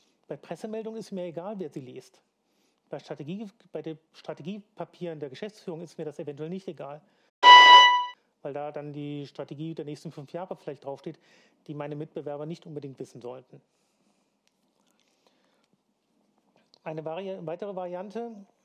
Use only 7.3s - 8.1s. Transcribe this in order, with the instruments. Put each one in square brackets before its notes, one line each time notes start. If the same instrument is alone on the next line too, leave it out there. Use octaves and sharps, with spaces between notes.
[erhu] B5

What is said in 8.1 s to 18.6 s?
weil da dann die Strategie der nächsten fünf Jahre vielleicht draufsteht, die meine Mitbewerber nicht unbedingt wissen sollten. Eine Vari weitere Variante